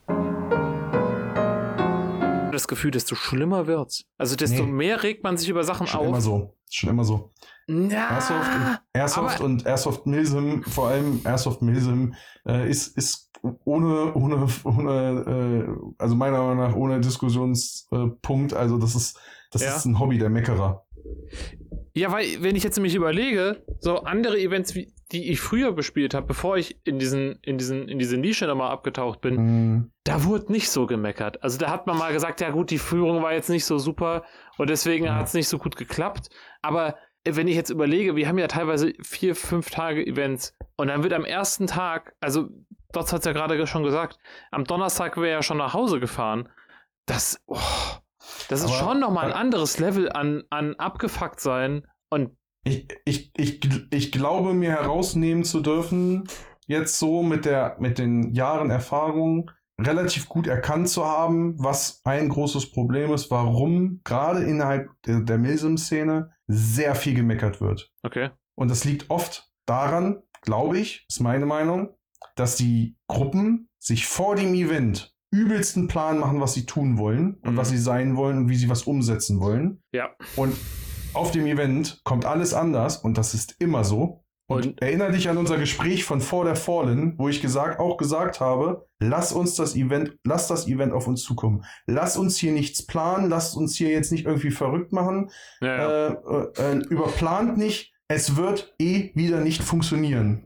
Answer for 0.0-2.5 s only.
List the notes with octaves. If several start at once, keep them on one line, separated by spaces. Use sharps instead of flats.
F#1 F2 C#3 G#3
D#2 C#3 G#3 A#4
B1 A#2 G#3 B4
B1 A#2 G#3 D#5
F2 F3 G#3 F#4
F2 C#3 F#3 F4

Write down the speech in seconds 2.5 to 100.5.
das Gefühl, desto schlimmer wird's. Also desto Nee. mehr regt man sich über Sachen Schon auf. immer so. Schon immer so. Ja, Airsoft, und, Airsoft und Airsoft Milsim, vor allem Airsoft Milsim, äh, ist, ist ohne, ohne, ohne, äh, also meiner Meinung nach ohne Diskussionspunkt. Äh, Punkt. also das ist, das Ja. ist ein Hobby der Meckerer. Ja, weil, wenn ich jetzt nämlich überlege, so andere Events, wie, die ich früher bespielt habe, bevor ich in diesen, in diesen, in diese Nische nochmal abgetaucht bin, Mhm. da wurde nicht so gemeckert. Also da hat man mal gesagt, ja gut, die Führung war jetzt nicht so super und deswegen Ja. hat es nicht so gut geklappt. Aber wenn ich jetzt überlege, wir haben ja teilweise vier, fünf Tage Events und dann wird am ersten Tag, also Dots hat's ja gerade schon gesagt, am Donnerstag wäre ja schon nach Hause gefahren. Das, oh, das ist Aber- schon nochmal ein anderes Level an, an abgefuckt sein und Ich, ich, ich, ich glaube, mir herausnehmen zu dürfen, jetzt so mit der, mit den Jahren Erfahrung, relativ gut erkannt zu haben, was ein großes Problem ist, warum gerade innerhalb der, der Milsim-Szene sehr viel gemeckert wird. okay. Und das liegt oft daran, glaube ich, ist meine Meinung, dass die Gruppen sich vor dem Event übelsten Plan machen, was sie tun wollen und Mhm. was sie sein wollen und wie sie was umsetzen wollen. Ja. Und auf dem Event kommt alles anders und das ist immer so. Und, Und- erinnere dich an unser Gespräch von vor der Fallen, wo ich gesagt, auch gesagt habe, lass uns das Event, lass das Event auf uns zukommen. Lass uns hier nichts planen, lass uns hier jetzt nicht irgendwie verrückt machen, Ja, ja. äh, äh, äh, überplant nicht. Es wird eh wieder nicht funktionieren.